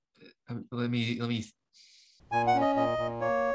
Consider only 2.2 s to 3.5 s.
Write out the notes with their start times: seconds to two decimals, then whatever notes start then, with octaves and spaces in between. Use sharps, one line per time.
2.32 A#2 G#5
2.47 F#5
2.54 C#4
2.61 D#5
2.76 A#2 D#5
2.98 A#2
3.21 A#3 C#5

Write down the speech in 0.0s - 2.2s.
uh, let me let me.